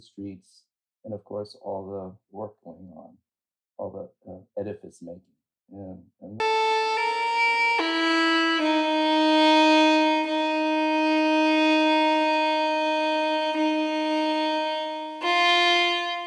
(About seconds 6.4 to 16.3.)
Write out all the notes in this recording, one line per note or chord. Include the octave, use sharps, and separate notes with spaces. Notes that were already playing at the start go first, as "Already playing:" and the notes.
Already playing: A4
A#4
E4
D#4
D#4
D#4
F4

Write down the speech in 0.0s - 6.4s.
streets, and of course, all the work going on, all the uh, edifice making. And, and